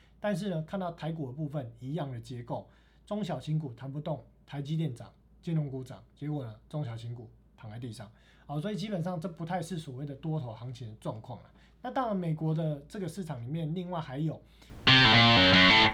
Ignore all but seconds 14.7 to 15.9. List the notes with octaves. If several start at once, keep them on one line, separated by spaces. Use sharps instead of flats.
C3
A2
A#2
F#2
F#2
A2